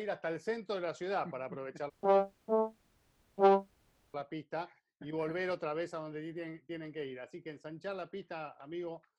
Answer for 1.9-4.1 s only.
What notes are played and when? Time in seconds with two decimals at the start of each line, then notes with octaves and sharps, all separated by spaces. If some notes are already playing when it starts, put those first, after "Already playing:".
2.04 G3
2.49 A3
3.40 G3